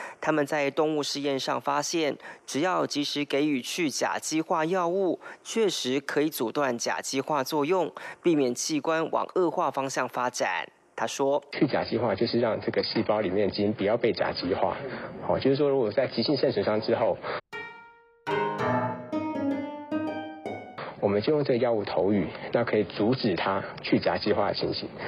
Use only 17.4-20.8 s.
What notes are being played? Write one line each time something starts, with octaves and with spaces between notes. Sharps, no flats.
A#4
D#3 G#3 C5 A#5 F#6
A#1 B2 A#3 A4
D#4
C#4
D4
D#4
G5
F#5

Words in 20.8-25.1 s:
我们就用这个药物投予，那可以阻止它去甲基化的情形。